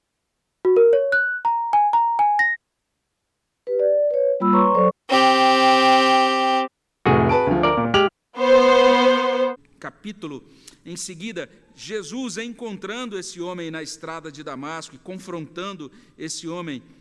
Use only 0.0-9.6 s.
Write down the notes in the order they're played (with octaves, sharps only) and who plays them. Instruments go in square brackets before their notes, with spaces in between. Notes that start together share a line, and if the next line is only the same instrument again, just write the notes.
[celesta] F#4
A#4
C#5
F#6
A#5
G#5
A#5
G#5
A#6
[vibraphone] G4 B4
D5
B4 C#5
G3 A#3 F4 B5 E6
B4 C#5 A#5 C6 C#6
F#3 A4 C5 D5 C#6
[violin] C4 G4
[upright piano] F1 A2 E3 [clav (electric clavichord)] F#4 G#4
[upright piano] B4 A5 D7
D2 F3
[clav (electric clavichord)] A#4 D5
[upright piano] A#2
[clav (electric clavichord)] G#3 G4 [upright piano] F6 F7 F#7
[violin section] B3 C5